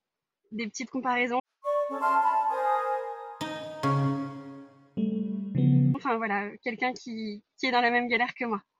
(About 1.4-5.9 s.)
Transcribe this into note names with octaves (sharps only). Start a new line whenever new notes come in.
D5 C#6
C#4 A4
E5 A5 C6 F6
A5 B5
A#4 C5 G#5 D#6
D#4
C#3
G3 A3
C#3 E3 F3 G3 B3